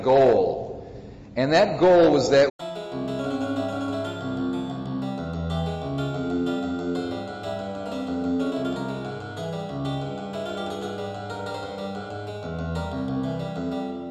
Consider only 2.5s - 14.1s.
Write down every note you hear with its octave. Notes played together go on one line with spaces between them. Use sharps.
F3 E4
G#3
C2
G#3 E4
C#4
G#2
C4
G#2 C#4
G3 E4
C#4
G#2
C#4
G#2 E4
F3 F4
C2
C2
F3
C2
C2
G3
E2
E2
E3 G4
G#3
C#2
G#3 F4
F2
F2
G3 F4
F2
F2
G#2 C5
G3
G#2
G3 E4
G2
G2
A#3
G3 C4
F2
F2
G#3 C#4
E4
C2
F4
C2 A#4
G#3
G#2
G#2
E3 G#4
G3
C#2
G#3 G4
G2
G2
G#3 E4
F4
G2
G4
G2 G#4
G#2 G#4
G3
G#2
G2 A#4
G3 A#4
C5
G2
G3
G#2
G#2
G#3
E2
E2
G3 A#4
C2
C2
E3
G3
F2
G3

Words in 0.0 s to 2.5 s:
goal. And that goal was that